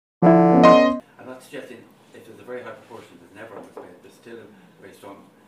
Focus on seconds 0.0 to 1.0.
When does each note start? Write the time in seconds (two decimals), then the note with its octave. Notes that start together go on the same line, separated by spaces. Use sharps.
0.22 D3 F3 E4
0.52 B3 C#4
0.64 D#5 C6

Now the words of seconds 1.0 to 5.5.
I'm not suggesting if there's a very high proportion that's never on display, there's still a very strong